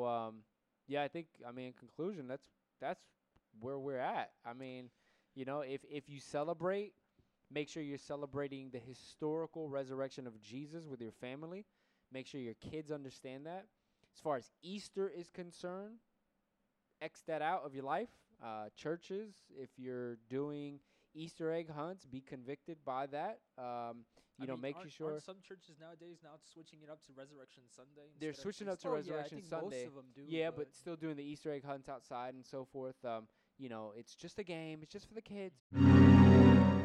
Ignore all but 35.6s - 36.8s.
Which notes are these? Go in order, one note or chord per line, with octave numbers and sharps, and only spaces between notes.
F#2 C3 G3 B3 C#4 A#5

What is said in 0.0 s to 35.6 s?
um, yeah, I think I mean in conclusion, that's that's where we're at. I mean, you know, if if you celebrate, make sure you're celebrating the historical resurrection of Jesus with your family. Make sure your kids understand that. As far as Easter is concerned, X that out of your life. Uh, churches, if you're doing Easter egg hunts, be convicted by that. Um, you I know, mean, making aren't- sure aren't some churches nowadays now switching it up to Resurrection Sunday. They're switching up to Oh, Resurrection yeah, I think Sunday. Most of them do. Yeah, but still doing the Easter egg hunts outside and so forth. Um, you know, it's just a game. It's just for the kids.